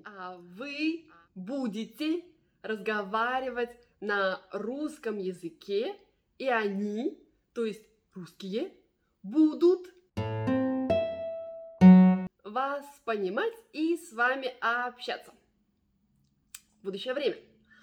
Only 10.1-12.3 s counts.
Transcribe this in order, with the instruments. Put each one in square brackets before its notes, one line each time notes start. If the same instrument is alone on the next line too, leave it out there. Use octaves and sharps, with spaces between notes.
[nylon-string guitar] A2
C4
E5
F#3